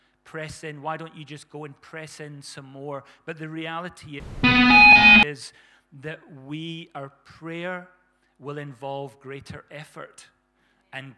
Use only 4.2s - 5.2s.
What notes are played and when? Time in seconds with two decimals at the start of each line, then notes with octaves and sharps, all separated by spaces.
4.44 B3
4.70 G#5
4.93 A3 G#5